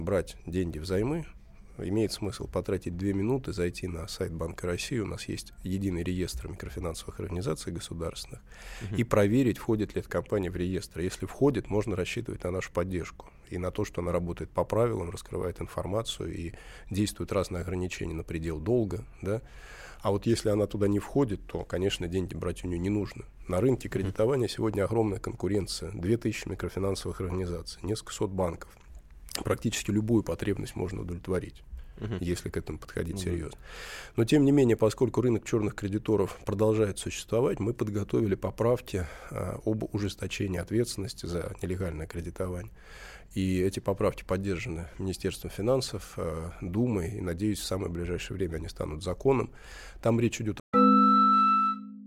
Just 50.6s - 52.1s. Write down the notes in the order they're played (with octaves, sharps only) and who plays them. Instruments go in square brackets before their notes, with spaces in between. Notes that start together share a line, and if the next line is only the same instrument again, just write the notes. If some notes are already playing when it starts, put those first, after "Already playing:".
[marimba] G#3 C4 B4 [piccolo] E6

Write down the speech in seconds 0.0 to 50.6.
брать деньги взаймы, имеет смысл потратить две минуты, зайти на сайт Банка России, у нас есть единый реестр микрофинансовых организаций государственных, и проверить, входит ли эта компания в реестр. Если входит, можно рассчитывать на нашу поддержку и на то, что она работает по правилам, раскрывает информацию и действуют разные ограничения на предел долга, да. А вот если она туда не входит, то, конечно, деньги брать у нее не нужно. На рынке кредитования сегодня огромная конкуренция. Две тысячи микрофинансовых организаций, несколько сот банков. Практически любую потребность можно удовлетворить если к этому подходить серьезно. Но тем не менее, поскольку рынок черных кредиторов продолжает существовать, мы подготовили поправки а, об ужесточении ответственности за нелегальное кредитование. И эти поправки поддержаны Министерством финансов, а, Думой, и, надеюсь, в самое ближайшее время они станут законом. Там речь идет